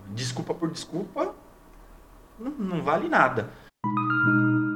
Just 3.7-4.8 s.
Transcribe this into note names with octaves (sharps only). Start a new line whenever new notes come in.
B2 G#3 D#4 B5
D#6
F6
B2 G#3 D#4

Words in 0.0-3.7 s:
Desculpa por desculpa não, vale nada.